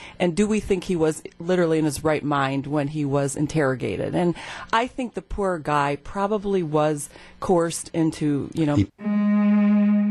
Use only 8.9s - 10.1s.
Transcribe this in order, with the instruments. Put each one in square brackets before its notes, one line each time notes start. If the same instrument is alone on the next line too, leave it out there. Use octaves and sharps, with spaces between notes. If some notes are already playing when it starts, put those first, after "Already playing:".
[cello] G#3